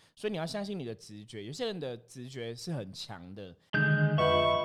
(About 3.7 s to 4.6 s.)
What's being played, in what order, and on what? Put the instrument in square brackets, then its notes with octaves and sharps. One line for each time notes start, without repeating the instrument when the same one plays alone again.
[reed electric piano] D3 D#3 [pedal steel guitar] G#3 G6
[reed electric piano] F2 F4 [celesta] B4 D#5 F#5 [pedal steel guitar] E5 B5 [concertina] C#6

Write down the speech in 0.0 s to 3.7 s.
所以你要相信你的直觉。有些人的直觉是很强的。